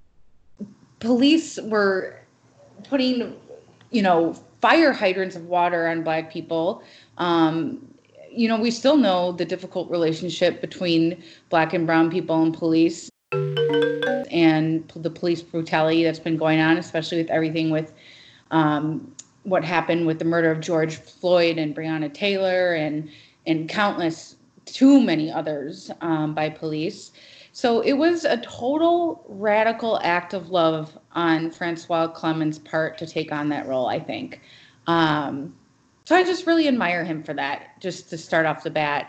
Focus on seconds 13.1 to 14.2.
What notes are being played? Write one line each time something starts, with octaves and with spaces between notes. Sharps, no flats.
D3 G4
A#4
D4 A#4
B4
B4
B3 C#5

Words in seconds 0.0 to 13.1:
police were putting, you know, fire hydrants of water on black people. Um, you know, we still know the difficult relationship between black and brown people and police